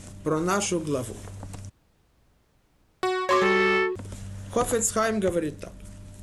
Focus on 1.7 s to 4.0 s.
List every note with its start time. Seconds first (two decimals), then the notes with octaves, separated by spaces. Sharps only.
3.03 F#4
3.29 F#4 C#5 C6 D6
3.42 G3 A4